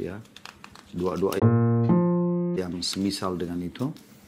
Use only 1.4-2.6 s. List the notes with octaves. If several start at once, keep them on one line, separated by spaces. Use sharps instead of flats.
A#2
F3